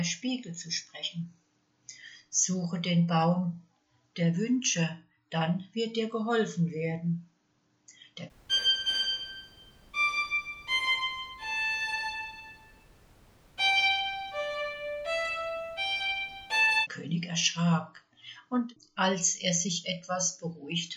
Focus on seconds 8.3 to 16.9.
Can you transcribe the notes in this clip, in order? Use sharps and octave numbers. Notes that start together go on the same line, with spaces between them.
G6
G6
D6
C6
A5
G5
D5
E5
G5
A5